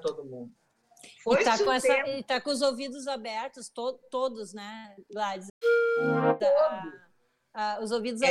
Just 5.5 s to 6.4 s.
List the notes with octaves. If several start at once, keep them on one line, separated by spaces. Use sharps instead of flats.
A#4
D#3 A#3 C4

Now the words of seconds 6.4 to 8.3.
A, a, os ouvidos é.